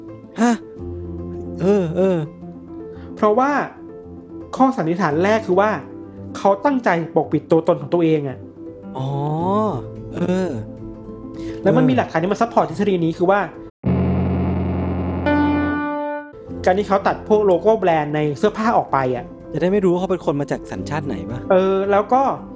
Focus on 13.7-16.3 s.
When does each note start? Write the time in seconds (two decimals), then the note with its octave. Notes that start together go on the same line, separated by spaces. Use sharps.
13.86 F2 C3 F#3
15.26 D4 D5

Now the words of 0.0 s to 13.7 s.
ฮะเออเออเพราะว่าข้อสันนิษฐานแรกคือว่าเขาตั้งใจปกปิดตัวตนของตัวเองอะอ๋อเออ แล้วมันเออมีหลักฐานที่มา support ทฤษฎีนี้คือว่า